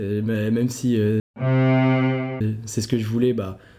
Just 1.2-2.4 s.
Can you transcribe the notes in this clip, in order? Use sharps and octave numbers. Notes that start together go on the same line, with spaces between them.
C3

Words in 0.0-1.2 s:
Et même si